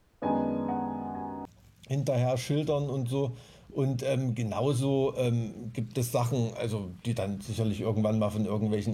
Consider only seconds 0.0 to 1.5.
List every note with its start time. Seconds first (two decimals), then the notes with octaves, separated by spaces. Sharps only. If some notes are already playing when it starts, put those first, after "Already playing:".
0.22 F#2 D#3 G#3 B3 D4 G#5
0.68 F#5
1.15 G#5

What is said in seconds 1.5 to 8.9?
hinterher schildern und so. Und ähm, genauso ähm, gibt es Sachen, also die dann sicherlich irgendwann mal von irgendwelchen